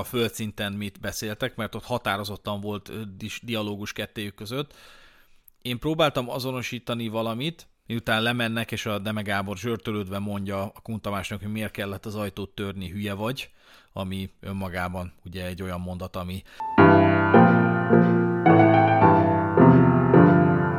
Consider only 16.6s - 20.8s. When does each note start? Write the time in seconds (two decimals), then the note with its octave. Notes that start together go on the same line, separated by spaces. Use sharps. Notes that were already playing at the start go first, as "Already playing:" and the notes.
Already playing: A5
16.78 G2 E3
17.34 A#2 F3 G5
17.90 A#2 F3
18.46 A2 E3 F#5
18.59 F#5
18.74 G5
18.88 G5
19.01 G2 E3 A5
19.57 E2 C3 F3
20.14 G2 D3 F3